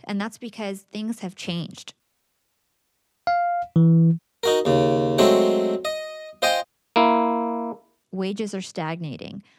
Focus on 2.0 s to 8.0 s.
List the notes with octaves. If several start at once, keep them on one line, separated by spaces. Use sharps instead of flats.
F5
E3
D#4 F#4 A#4
D#2 C#3
F#3 G#3 A3 C4 F#4 C#5
D#5
F4 C5 D#5 G5 G#5
A#3 E4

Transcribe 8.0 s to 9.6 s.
Wages are stagnating.